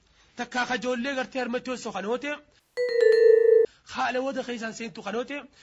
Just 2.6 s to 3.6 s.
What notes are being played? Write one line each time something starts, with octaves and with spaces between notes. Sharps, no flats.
B4
A#4
A4
A#4